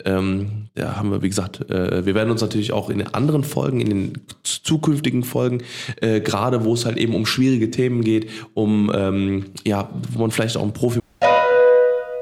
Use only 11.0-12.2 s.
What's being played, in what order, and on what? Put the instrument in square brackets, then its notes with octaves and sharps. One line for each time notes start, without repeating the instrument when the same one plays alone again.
[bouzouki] B4 D#5 F5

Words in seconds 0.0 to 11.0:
Ähm, da haben wir, wie gesagt, äh, wir werden uns natürlich auch in den anderen Folgen, in den zukünftigen Folgen, äh, gerade wo es halt eben um schwierige Themen geht, um, ähm, ja, wo man vielleicht auch einen Profi